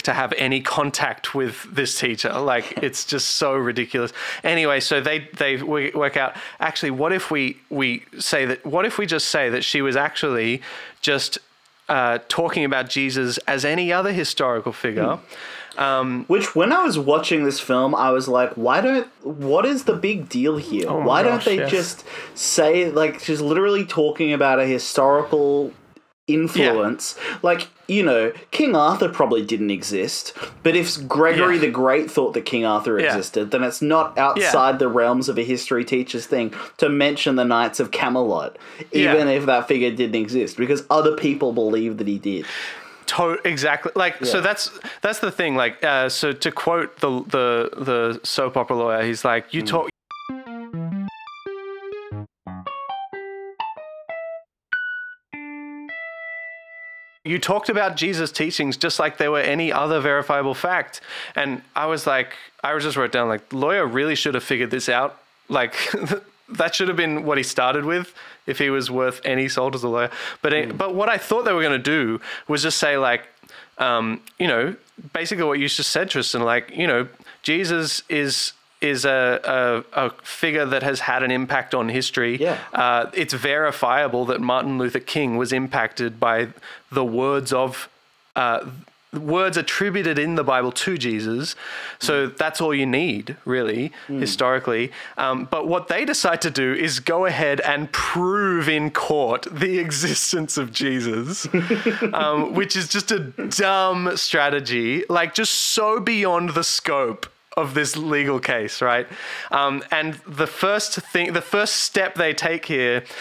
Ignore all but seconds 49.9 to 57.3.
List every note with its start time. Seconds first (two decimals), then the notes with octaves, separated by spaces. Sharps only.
50.11 D6
50.29 C4
50.46 A#3
50.73 E3
50.92 G3
51.08 A5
51.27 D6
51.46 G4
51.92 G#4
52.11 G#2
52.47 F#2
52.67 C#5
52.89 G5
53.13 G4
53.60 A5
53.77 D#5
54.09 E5
54.73 F#6
55.34 D4
55.89 E5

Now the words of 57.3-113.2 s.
you talked about Jesus' teachings just like they were any other verifiable fact. And I was like, I was just wrote down like, lawyer really should have figured this out. Like that should have been what he started with if he was worth any salt as a lawyer. But it- but what I thought they were going to do was just say like, um, you know, basically what you just said, Tristan. Like, you know, Jesus is is a, a, a figure that has had an impact on history. Yeah. Uh, it's verifiable that Martin Luther King was impacted by the words of uh, words attributed in the Bible to Jesus. So that's all you need, really, historically. Um, but what they decide to do is go ahead and prove in court the existence of Jesus, um, which is just a dumb strategy, like just so beyond the scope of this legal case, right? Um, and the first thing, the first step they take here,